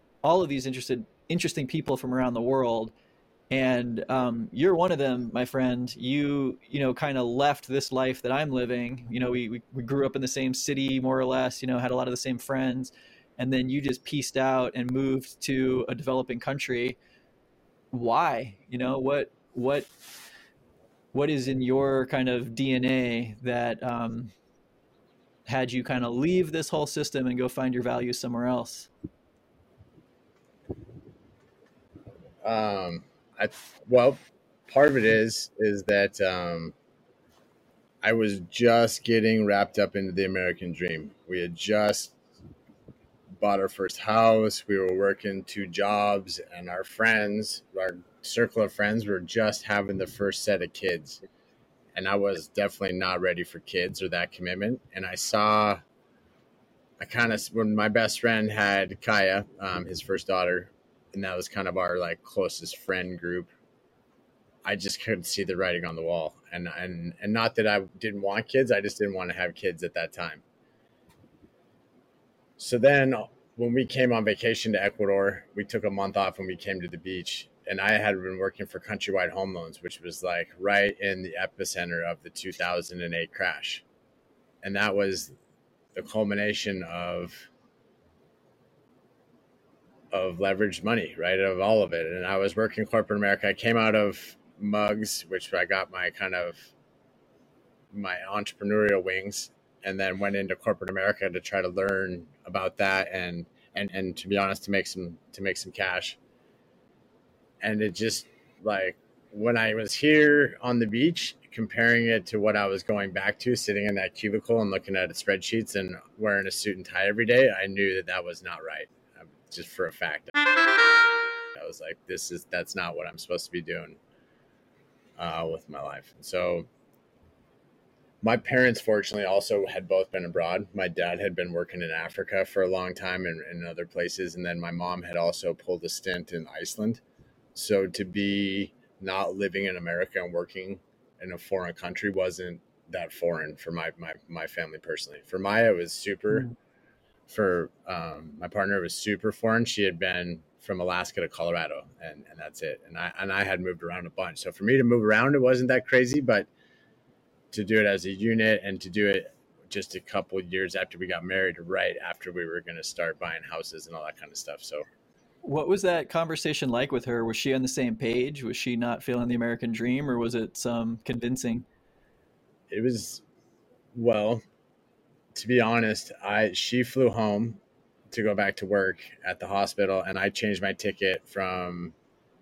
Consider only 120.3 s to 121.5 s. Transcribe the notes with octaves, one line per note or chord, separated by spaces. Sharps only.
D4
C5
E4
G4
A#4